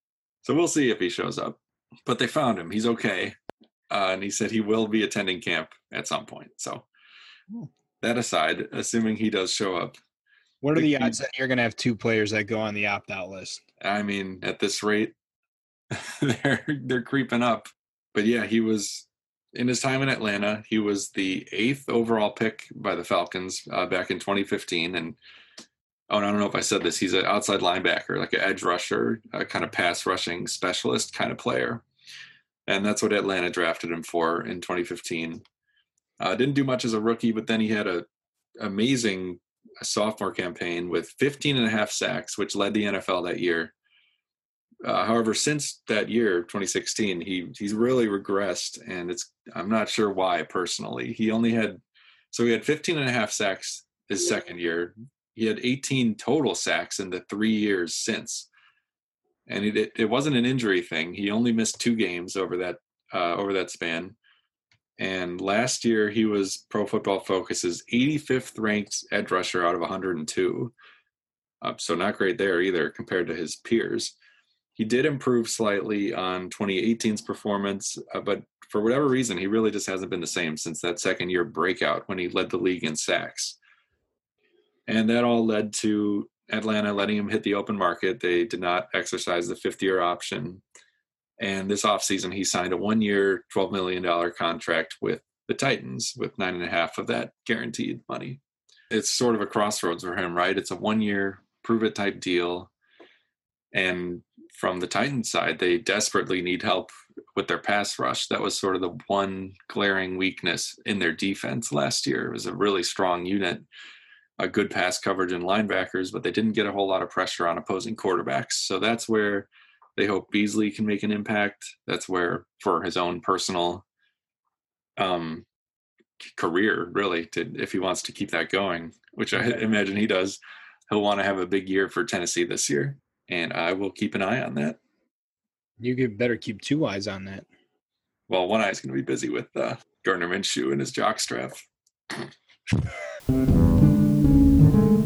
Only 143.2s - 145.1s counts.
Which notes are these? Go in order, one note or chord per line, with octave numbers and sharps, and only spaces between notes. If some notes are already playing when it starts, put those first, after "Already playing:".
C3
F#1 E2 G2
D3 G#3 D4
E1 D2 C#4
A2 D3 D#3
C3 D#3 G#3 A3